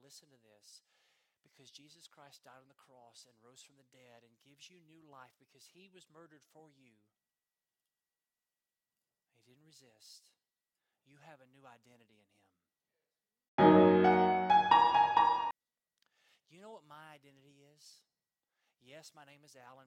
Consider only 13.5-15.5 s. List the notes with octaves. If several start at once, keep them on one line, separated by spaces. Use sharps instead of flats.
F#2 F#3 A#3 D#4 G#5
F#5
G#5
A#5
G#5
A#5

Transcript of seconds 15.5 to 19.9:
You know what my identity is? Yes, my name is Allen.